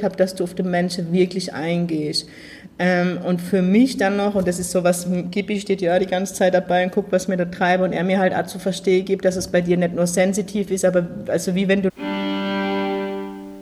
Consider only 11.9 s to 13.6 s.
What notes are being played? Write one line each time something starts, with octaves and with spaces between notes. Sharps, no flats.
G3 D4 G4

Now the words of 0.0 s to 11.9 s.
habe, dass du auf den Menschen wirklich eingehst. Ähm, und für mich dann noch, und das ist so was, Gibi steht ja die ganze Zeit dabei und guckt, was mir da treibe und er mir halt auch zu verstehen gibt, dass es bei dir nicht nur sensitiv ist, aber also wie wenn du